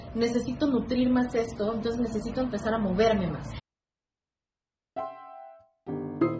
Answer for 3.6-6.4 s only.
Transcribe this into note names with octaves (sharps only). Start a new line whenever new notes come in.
E5 F#5 G5 C6
G1 D#3 G4
D#1 D#3 E4 C5 D#6 C7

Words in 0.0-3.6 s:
necesito nutrir más esto, entonces necesito empezar a moverme más.